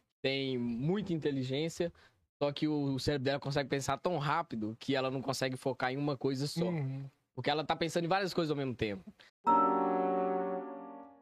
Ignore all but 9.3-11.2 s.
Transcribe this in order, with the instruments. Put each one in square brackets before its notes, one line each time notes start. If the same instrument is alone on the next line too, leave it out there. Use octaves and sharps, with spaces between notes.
[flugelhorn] F#3 [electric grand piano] A#3 C#4 D4 [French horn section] G4 [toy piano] A#5 E6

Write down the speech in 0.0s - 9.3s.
têm muita inteligência, só que o cérebro dela consegue pensar tão rápido que ela não consegue focar em uma coisa só. Uhum. Porque ela tá pensando em várias coisas ao mesmo tempo.